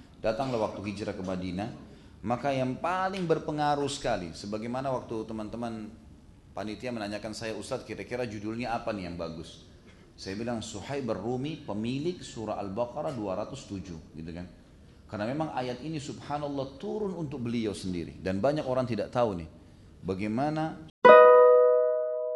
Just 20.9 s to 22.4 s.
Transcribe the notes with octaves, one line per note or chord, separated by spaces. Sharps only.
B4 D#5